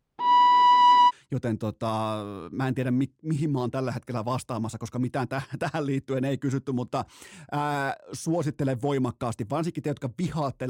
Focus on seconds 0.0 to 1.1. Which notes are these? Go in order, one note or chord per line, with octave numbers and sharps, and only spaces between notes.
B5